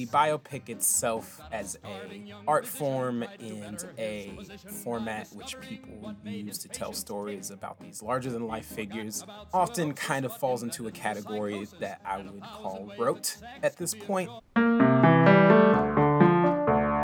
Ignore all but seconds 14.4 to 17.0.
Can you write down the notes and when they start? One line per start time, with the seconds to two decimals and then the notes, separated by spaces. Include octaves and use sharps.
14.56 A#3
14.80 C3
15.03 E3
15.26 G3
15.50 A3
15.73 D2
15.97 D3
16.20 F3
16.44 D4
16.67 D2